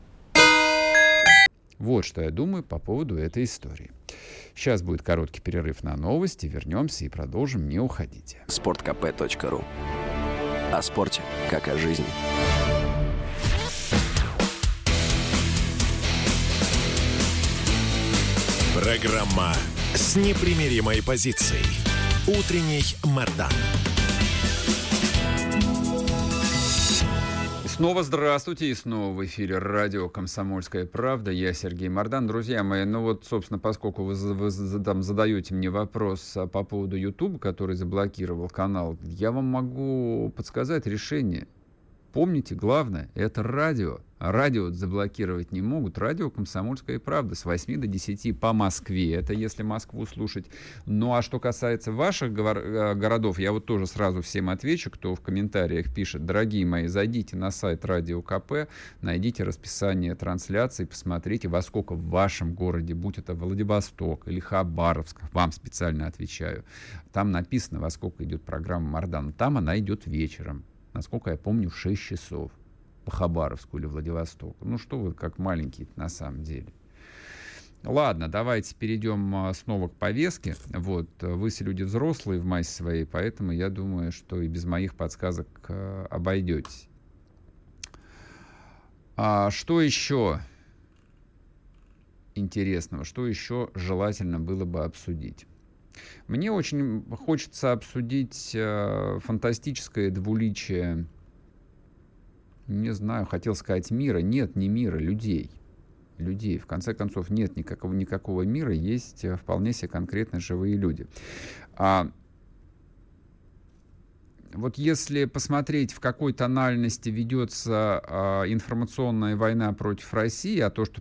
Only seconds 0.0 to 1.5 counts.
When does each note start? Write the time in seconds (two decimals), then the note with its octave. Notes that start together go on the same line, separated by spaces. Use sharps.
0.36 D#4 B4 C7
0.95 G#6
1.26 G5 G#6 B6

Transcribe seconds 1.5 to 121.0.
Вот что я думаю по поводу этой истории. Сейчас будет короткий перерыв на новости. Вернемся и продолжим. Не уходите. sportkp.ru О спорте, как о жизни. Программа с непримиримой позицией. Утренний Мордан. Снова здравствуйте, и снова в эфире радио «Комсомольская правда». Я Сергей Мордан. Друзья мои, ну вот, собственно, поскольку вы, вы там задаете мне вопрос а, по поводу YouTube, который заблокировал канал, я вам могу подсказать решение. Помните, главное, это радио. Радио заблокировать не могут. Радио «Комсомольская правда» с 8 до 10 по Москве. Это если Москву слушать. Ну а что касается ваших э, городов, я вот тоже сразу всем отвечу, кто в комментариях пишет. Дорогие мои, зайдите на сайт Радио КП, найдите расписание трансляции, посмотрите, во сколько в вашем городе, будь это Владивосток или Хабаровск, вам специально отвечаю. Там написано, во сколько идет программа Мардан. Там она идет вечером насколько я помню, в 6 часов по Хабаровску или Владивостоку. Ну что вы, как маленькие на самом деле. Ладно, давайте перейдем а, снова к повестке. Вот, вы все люди взрослые в массе своей, поэтому я думаю, что и без моих подсказок а, обойдетесь. А что еще интересного, что еще желательно было бы обсудить? Мне очень хочется обсудить э, фантастическое двуличие, не знаю, хотел сказать мира. Нет, не мира, людей. Людей. В конце концов, нет никакого, никакого мира, есть э, вполне себе конкретно живые люди. А вот если посмотреть, в какой тональности ведется э, информационная война против России, а то, что